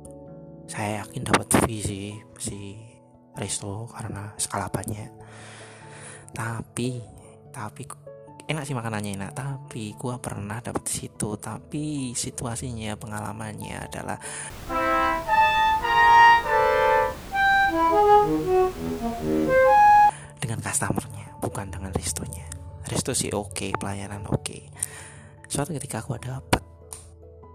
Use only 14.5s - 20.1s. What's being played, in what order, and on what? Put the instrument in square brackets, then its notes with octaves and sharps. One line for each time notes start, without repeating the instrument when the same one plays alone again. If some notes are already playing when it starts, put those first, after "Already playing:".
[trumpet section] C4 E4
D#5 A5
F4 G#4 A#4 A#5
A4 B4 C5 D5 A5
[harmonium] G5
E4
G#4
G#4
D#3
F#4
E2
A#3
D#2
C5
G#5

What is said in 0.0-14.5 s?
Saya yakin dapat fee sih si resto karena skalapannya tapi tapi enak sih makanannya enak. Tapi gua pernah dapat situ. Tapi situasinya pengalamannya adalah